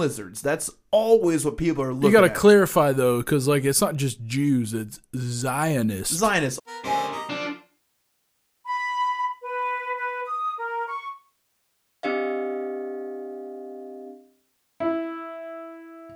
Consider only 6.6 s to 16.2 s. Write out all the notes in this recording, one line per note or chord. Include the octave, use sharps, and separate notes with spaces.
B3 A#4
D3 C#4 G4 A#4 C5 D#5 G#5
C4 D#5 A#5
D3 D4 F4 A5
B5
B4
B4
D#6
A#4
C#6
C4 D4 G4 D#5 F5
E4